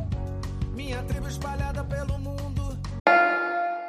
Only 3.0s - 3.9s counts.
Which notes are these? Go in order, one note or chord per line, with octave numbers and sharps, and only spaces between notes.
F4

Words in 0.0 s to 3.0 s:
Minha tribo espalhada pelo mundo